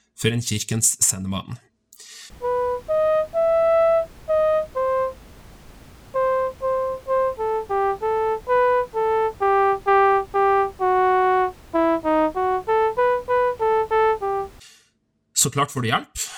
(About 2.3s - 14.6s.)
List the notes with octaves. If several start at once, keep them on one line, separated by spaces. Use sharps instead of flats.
B4
D#5
E5
D#5
C5
C5
C5
C5
A4
G4
A4
B4
A4
G4
G4
G4
F#4
E4
D#4
F#4
A4
B4
B4
A4
A4
G4